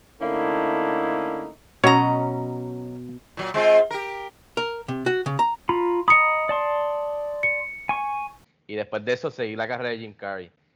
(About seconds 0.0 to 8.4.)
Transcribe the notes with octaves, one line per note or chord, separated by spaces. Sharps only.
D3 A3 A#3 C#4 D#4 E4
B2 F#3 C#4 C#5 D#5 A#5
A#2 F#3
G#3 C4 F4
G4 A#4
A#4
C3
F#4
C#3
A#5
F4 A#5 B5
D#5 A#5 B5 D#6 C#7
D5 A5 C6
C#7
G#5 C#6